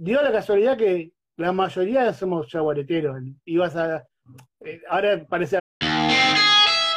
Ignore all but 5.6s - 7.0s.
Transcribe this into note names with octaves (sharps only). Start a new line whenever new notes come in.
D#2
D#3 C4
G#4
E5